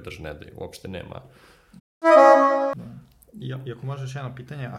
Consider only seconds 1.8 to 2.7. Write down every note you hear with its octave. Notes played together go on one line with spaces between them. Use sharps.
E4
D#5
C#4